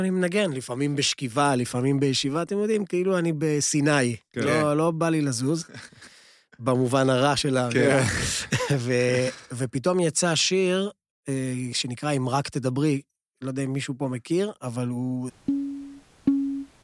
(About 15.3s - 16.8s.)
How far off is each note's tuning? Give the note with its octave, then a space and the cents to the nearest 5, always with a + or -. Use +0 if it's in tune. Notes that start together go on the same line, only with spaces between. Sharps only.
C#4 +15
C#4 -5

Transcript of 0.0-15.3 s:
אני מנגן, לפעמים בשכיבה, לפעמים בישיבה, אתם יודעים, כאילו אני בסיני. כן. לא, לא בא לי לזוז, במובן הרע של ה... כן. ו- ופתאום יצא שיר אה, שנקרא אם רק תדברי, לא יודע אם מישהו פה מכיר, אבל הוא,